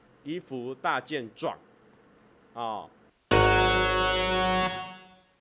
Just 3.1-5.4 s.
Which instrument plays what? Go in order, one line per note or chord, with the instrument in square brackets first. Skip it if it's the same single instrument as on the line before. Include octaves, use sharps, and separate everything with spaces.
[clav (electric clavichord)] G#1 D#5 [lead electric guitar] F#3 F#4